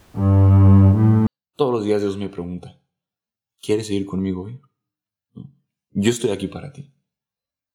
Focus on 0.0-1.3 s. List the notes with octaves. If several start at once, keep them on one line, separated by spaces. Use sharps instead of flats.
G2
A2